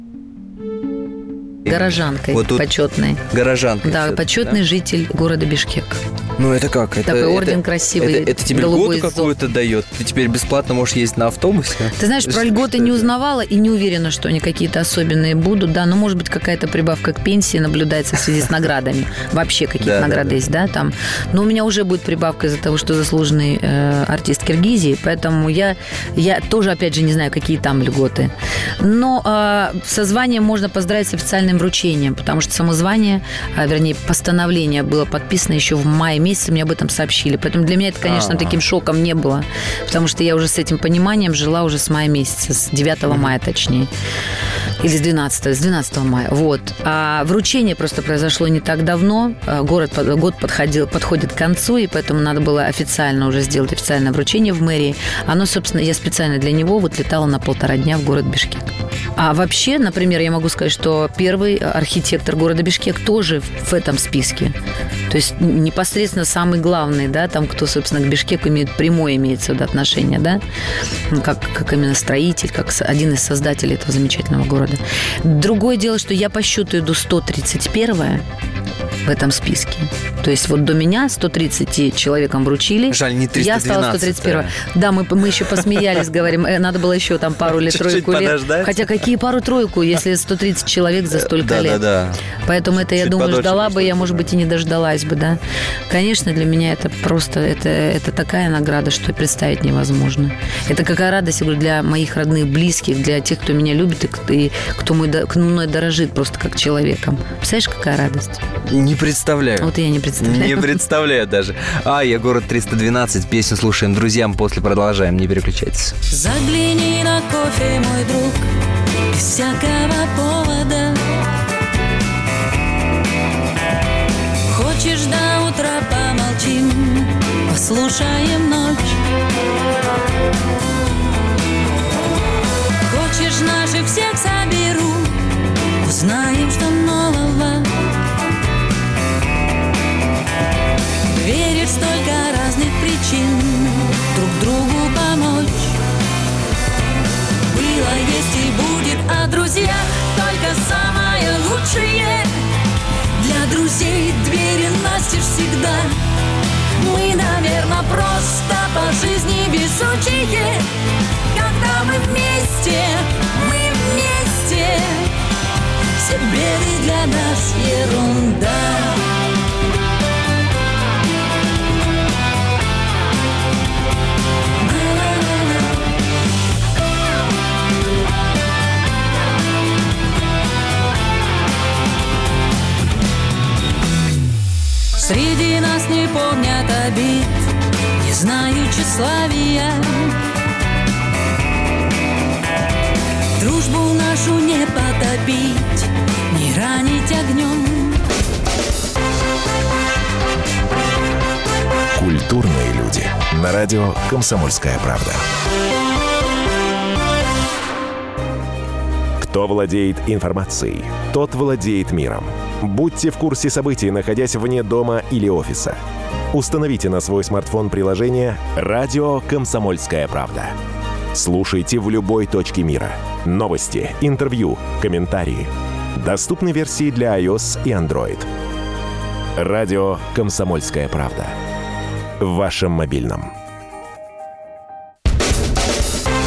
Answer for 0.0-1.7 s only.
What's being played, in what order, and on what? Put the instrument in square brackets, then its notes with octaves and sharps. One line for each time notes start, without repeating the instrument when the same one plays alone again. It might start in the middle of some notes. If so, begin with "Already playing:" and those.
Already playing: [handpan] A#3
C#4
G3
[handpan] G#3 [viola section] A4
[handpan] C#4
C#4
C#4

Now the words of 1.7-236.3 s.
Горожанкой Вот почетной. Горожанка. Да, почетный житель города Бишкек. Ну это как? Это, Такой это- орден красивый, Это, это тебе льготу какую-то дает? Ты теперь бесплатно можешь ездить на автобусе? Ты знаешь, про льготы это? не узнавала и не уверена, что они какие-то особенные будут. Да, но может быть какая-то прибавка к пенсии наблюдается в связи с наградами. Вообще какие-то награды есть, да, там. Но у меня уже будет прибавка из-за того, что заслуженный э, артист Киргизии, поэтому я, я тоже, опять же, не знаю, какие там льготы. Но э, со званием можно поздравить с официальным вручением, потому что само звание, а, вернее, постановление было подписано еще в мае месяце, мне об этом сообщили. Поэтому для меня это, конечно, таким шоком не было, потому что я уже с этим пониманием жила уже с мая месяца, с 9 мая точнее. Или с 12, с 12 мая. Вот. А вручение просто произошло не так давно. А, Город, год подходил, подходит к концу, и поэтому надо было официально уже сделать официальное вручение в мэрии. Оно, собственно, я специально для него вот летала на полтора дня в город Бишкек. А вообще, например, я могу сказать, что первый архитектор города Бишкек тоже в этом списке. То есть непосредственно самый главный, да, там, кто, собственно, к Бишкеку имеет прямое имеется виду отношение, да, Ну, как, как именно строитель, как один из создателей этого замечательного города. Другое дело, что я по счету иду 131 в этом списке. То есть вот до меня 130 человекам вручили. Жаль, не Я стала 312-е. 131 Да, мы, мы еще посмеялись, говорим, э, надо было еще там пару или тройку лет. Хотя какие пару-тройку, если 130 человек за столько лет? Да, да, Поэтому это, я думаю, ждала бы, я, может бы. быть, и не дождалась бы, да. Конечно, для меня это просто, это, это такая награда, что и представить невозможно. Это какая радость, я говорю, для моих родных, близких, для тех, кто меня любит и, и кто мой, мной дорожит просто как человеком. Представляешь, какая радость? Не представляю. Вот я не представляю. Не представляю даже. А, я город 312, песню слушаем друзьям, после продолжаем, не переключайтесь. Загляни на кофе, мой друг, без всякого повода. Хочешь до утра помолчим, послушаем ночь. Хочешь наших всех соберу, узнаем, что нового. Причин. Друг другу не обид, не знаю тщеславия. Дружбу нашу не потопить, не ранить огнем. Культурные люди. На радио «Комсомольская правда». Кто владеет информацией, тот владеет миром. Будьте в курсе событий, находясь вне дома или офиса. Установите на свой смартфон приложение «Радио Комсомольская правда». Слушайте в любой точке мира. Новости, интервью, комментарии. Доступны версии для iOS и Android. Радио «Комсомольская правда». В вашем мобильном.